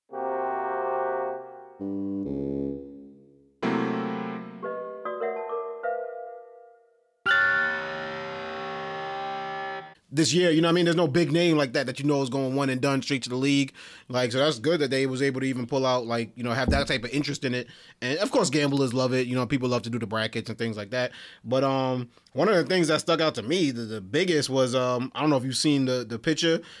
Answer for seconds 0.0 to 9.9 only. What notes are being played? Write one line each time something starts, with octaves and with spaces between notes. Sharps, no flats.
C3 A#3 C4 F#4 G4
G2
C#2
C3 F#3 A3 A#3 C4 E4
G4 B4 D#5
F#4 D5 D#6
A#4 C#5 E5 F#5
A5
A#4 D6
B4 C5 E5 F5
G4 C#5 F6 F#6 A6